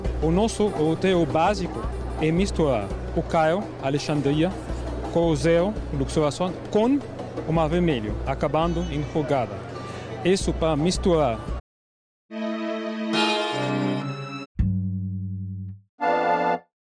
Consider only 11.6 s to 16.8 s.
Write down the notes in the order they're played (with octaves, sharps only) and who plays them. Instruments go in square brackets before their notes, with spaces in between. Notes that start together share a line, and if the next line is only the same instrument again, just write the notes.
[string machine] A3 E4 D#5
[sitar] G#3 A#3 F4
[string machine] C3 G3 D4
C#3 E6
[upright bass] G2 F#3
[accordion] F2 B3 D4 F5 A5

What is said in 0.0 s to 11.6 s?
O nosso roteiro básico é misturar o Cairo, Alexandria, Coliseu, Luxor com o Mar Vermelho, acabando em Hurghada. Isso para misturar